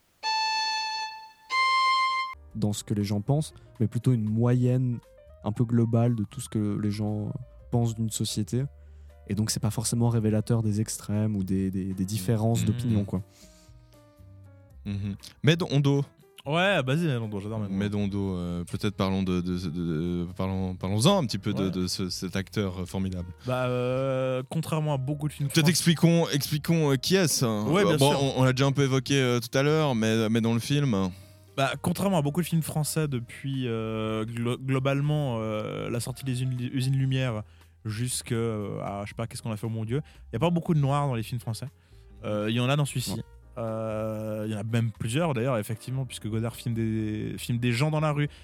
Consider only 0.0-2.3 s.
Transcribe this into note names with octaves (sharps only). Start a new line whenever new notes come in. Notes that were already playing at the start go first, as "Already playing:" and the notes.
A5
C6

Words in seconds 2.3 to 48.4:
dans ce que les gens pensent, mais plutôt une moyenne un peu globale de tout ce que les gens pensent d'une société. Et donc c'est pas forcément révélateur des extrêmes ou des, des- des différences Mhm. d'opinion quoi. Mhm. Medondo. Ouais, vas-y, Medondo, j'adore Medondo. Medondo, euh, peut-être parlons de, de- de- de- parlons, parlons-en un petit peu de, Ouais. de ce- cet acteur euh, formidable. Bah, euh, contrairement à beaucoup de films Peut-être français- expliquons, expliquons euh, qui est-ce. hein. Ouais, bien bon, sûr. on, on l'a déjà un peu évoqué tout à l'heure, mais, mais dans le film. Bah, contrairement à beaucoup de films français depuis glo- globalement la sortie des usines, Lumière jusqu'à je sais pas qu'est-ce qu'on a fait au mon Dieu, il y a pas beaucoup de noirs dans les films français. Il y en a dans celui-ci. Il y en a même plusieurs d'ailleurs effectivement puisque Godard filme des filme des gens dans la rue